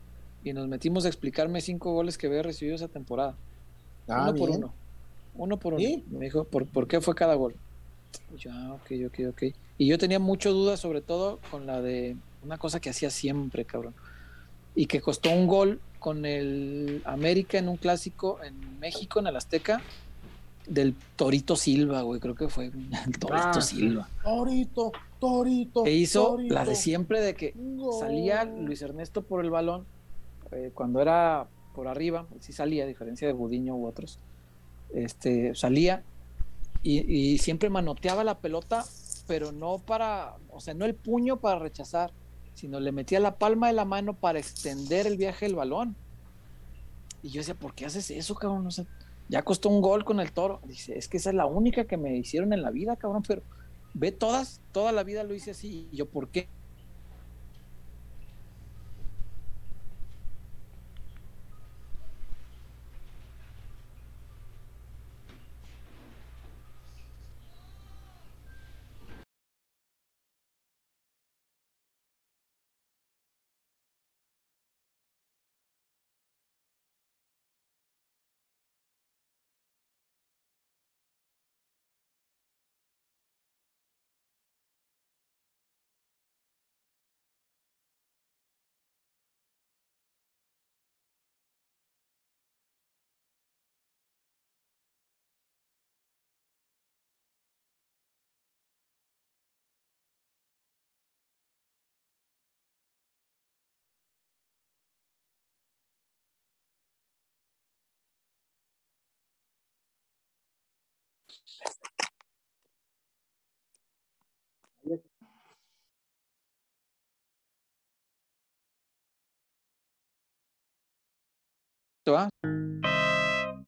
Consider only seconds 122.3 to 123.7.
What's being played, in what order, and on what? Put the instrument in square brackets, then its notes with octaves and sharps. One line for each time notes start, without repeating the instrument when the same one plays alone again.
[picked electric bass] G#1 [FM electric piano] D#3
[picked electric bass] C2 [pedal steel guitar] C5 D#5 [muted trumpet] E5